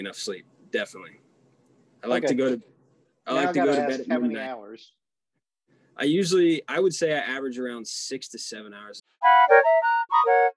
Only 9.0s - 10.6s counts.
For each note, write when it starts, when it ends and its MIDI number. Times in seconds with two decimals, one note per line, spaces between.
9.22 9.44 77
9.22 9.44 78
9.22 9.44 80
9.22 9.44 83
9.48 9.59 70
9.48 9.59 73
9.48 9.59 74
9.48 9.59 79
9.64 9.81 76
9.64 9.81 82
9.81 10.01 82
9.81 10.01 90
10.10 10.21 82
10.10 10.21 83
10.10 10.21 85
10.10 10.21 87
10.25 10.46 70
10.25 10.46 73
10.25 10.46 78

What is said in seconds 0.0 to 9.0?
enough sleep, definitely. I like Okay. to go to. I Now like to go to bed at how many midnight. hours? I usually, I would say I average around six to seven hours